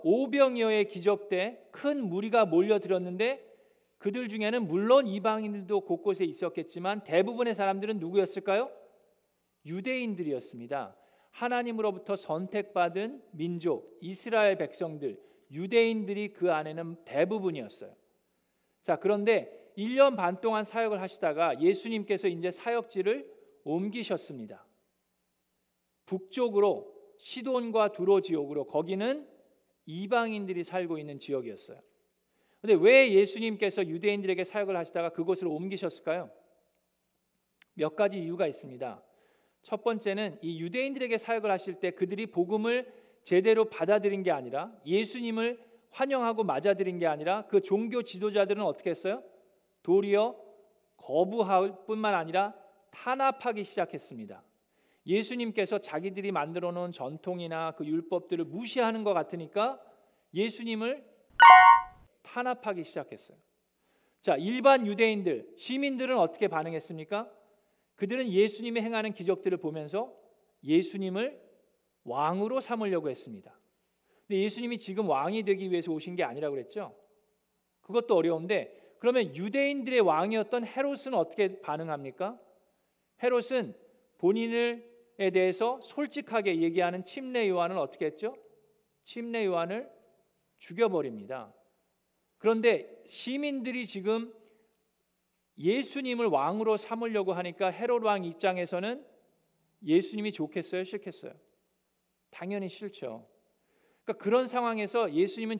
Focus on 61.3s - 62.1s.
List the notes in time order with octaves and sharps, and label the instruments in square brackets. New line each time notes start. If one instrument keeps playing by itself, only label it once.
[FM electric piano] F#6
A#5
C#6
C6
F#5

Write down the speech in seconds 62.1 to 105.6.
탄압하기 시작했어요. 자, 일반 유대인들, 시민들은 어떻게 반응했습니까? 그들은 예수님이 행하는 기적들을 보면서 예수님을 왕으로 삼으려고 했습니다. 근데 예수님이 지금 왕이 되기 위해서 오신 게 아니라고 그랬죠? 그것도 어려운데 그러면 유대인들의 왕이었던 헤롯은 어떻게 반응합니까? 헤롯은 본인을 에 대해서 솔직하게 얘기하는 침례 요한을 어떻게 했죠? 침례 요한을 죽여버립니다. 그런데 시민들이 지금 예수님을 왕으로 삼으려고 하니까 헤롯 왕 입장에서는 예수님이 좋겠어요, 싫겠어요? 당연히 싫죠. 그러니까 그런 상황에서 예수님은